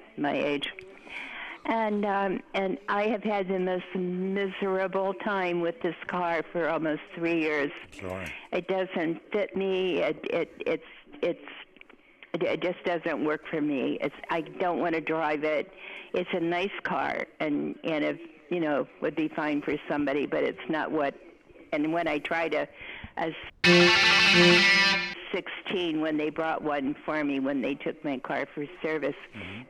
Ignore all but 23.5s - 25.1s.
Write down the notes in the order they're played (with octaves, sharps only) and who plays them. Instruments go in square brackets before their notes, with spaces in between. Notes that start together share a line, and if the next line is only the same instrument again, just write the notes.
[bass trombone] F3 [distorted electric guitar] G3
[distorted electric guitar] A3
G3
A3
G3
A3
G3
A3
G3
[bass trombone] F3 [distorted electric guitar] A3
[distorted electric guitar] G3
A3
G3